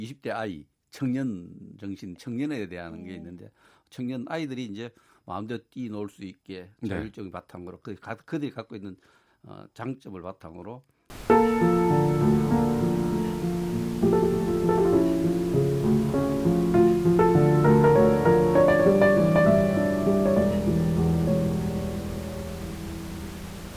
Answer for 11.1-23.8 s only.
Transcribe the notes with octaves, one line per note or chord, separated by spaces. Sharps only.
A#3 A4
F3
D3
D2
A#3
F3
A3
F3
A#2
A#1 G4
A4
G4
A3
F4
F3
A4
G4
F4
C#4 E4
F3
C#3
D2
C#4
F3
D2 F4
F3
A4
D3
D2 A#4
A#4
D2 C#5
F3 A#4
D4 C#5
D5
C#5
G3
D5
E3
D5
G2 E5
D4
G3
C#5
E1 D5
E3
E2
E1 C#5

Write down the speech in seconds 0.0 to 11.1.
20대 아이 청년 정신 청년에 대한 네. 게 있는데 청년 아이들이 이제 마음대로 뛰놀 수 있게 네. 자율적인 네. 바탕으로 그 그들이 갖고 있는 어, 장점을 바탕으로